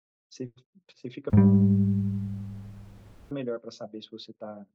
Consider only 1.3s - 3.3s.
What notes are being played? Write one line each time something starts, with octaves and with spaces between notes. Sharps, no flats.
G#2 G3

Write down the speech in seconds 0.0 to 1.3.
você, você fica